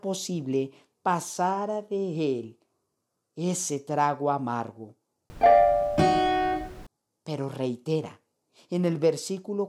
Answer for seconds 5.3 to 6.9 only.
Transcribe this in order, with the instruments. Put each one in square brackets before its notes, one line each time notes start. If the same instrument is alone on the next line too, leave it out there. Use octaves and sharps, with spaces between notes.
[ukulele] D5 F5 G5
[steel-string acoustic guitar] D#4 F#4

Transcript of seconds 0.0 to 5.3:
posible pasara de él ese trago amargo.